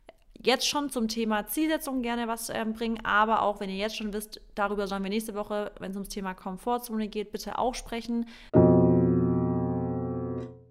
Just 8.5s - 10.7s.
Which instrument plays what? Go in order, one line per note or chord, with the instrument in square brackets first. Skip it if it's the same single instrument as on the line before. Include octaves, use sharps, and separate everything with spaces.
[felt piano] F2 B2 D#5